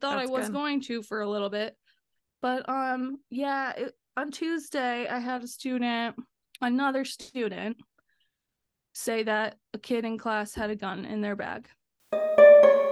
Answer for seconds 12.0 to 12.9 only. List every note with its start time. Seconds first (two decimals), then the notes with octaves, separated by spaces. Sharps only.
12.12 D#5
12.38 D5
12.63 C#5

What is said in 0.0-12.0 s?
Thought That's I was good. going to for a little bit. But um yeah, it, on Tuesday I had a student, another student say that a kid in class had a gun in their bag.